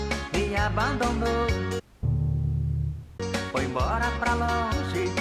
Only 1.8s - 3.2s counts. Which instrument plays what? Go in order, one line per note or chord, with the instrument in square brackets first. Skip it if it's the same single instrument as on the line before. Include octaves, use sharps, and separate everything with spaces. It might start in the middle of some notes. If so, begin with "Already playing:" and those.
[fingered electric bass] D#2 A#2 D3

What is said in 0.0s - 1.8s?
me abandonou,